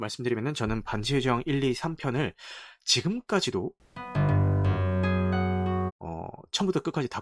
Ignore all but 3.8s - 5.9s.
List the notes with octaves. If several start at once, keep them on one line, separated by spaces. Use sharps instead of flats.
B3
G1
G2
F#2
G#4
F#5
F#4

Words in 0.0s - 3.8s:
말씀드리면은 저는 반지의 제왕 1, 2, 3편을 지금까지도